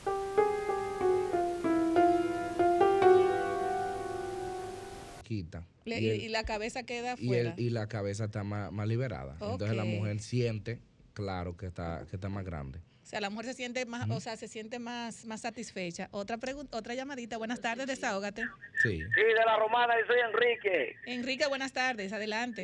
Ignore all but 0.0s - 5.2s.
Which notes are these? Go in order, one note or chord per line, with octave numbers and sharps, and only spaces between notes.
G4
G#4
G4
F#4
F4
E4
F4
F4
G4
F#4